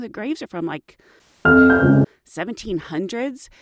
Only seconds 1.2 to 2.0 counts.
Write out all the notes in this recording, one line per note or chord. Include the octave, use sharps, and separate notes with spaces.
F2 F6
G6
C#3 F3 G#3